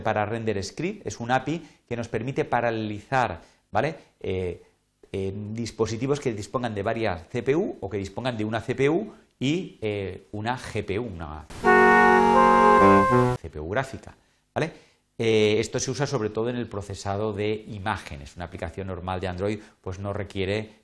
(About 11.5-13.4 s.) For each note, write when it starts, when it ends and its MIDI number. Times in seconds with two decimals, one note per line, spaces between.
11.64 12.78 54
11.64 12.78 58
11.64 12.18 66
11.64 12.78 68
12.34 13.21 72
12.79 12.99 43
13.10 13.32 47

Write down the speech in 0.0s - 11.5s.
para render script, es un API que nos permite paralelizar ¿vale? Eh, dispositivos que dispongan de varias CPU o que dispongan de una CPU y eh, una GPU, una